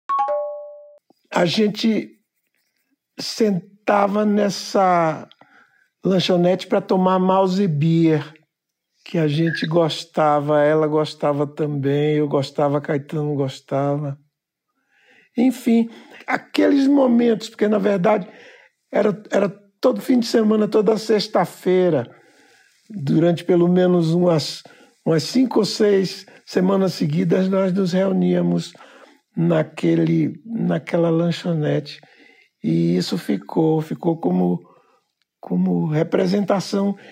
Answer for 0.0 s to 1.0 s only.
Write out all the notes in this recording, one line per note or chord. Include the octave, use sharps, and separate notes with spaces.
C#6
G#5
D5